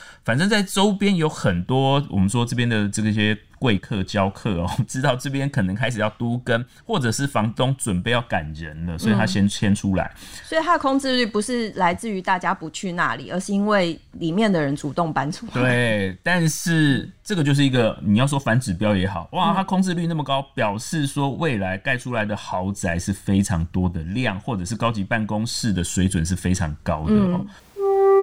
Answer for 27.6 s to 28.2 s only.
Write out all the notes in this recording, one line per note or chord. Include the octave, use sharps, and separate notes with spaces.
G4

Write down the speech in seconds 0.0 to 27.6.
反正在周边有很多，我们说这边的这个些贵客教客哦， 知道这边可能开始要都更，或者是房东准备要赶人了，所以他先迁出来。所以他的空置率不是来自于大家不去那里，而是因为里面的人主动搬出来。对，但是这个就是一个你要说反指标也好，哇，他空置率那么高，表示说未来盖出来的豪宅是非常多的量，或者是高级办公室的水准是非常高的哦。